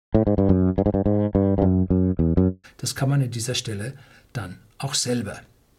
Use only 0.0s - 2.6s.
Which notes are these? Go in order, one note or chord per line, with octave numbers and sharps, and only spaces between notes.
A2
G#2
G2
F#2
G2
G#2
G2
G#2
G2
G2
F#2
F#2
E2
F#2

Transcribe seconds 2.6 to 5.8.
Das kann man an dieser Stelle dann auch selber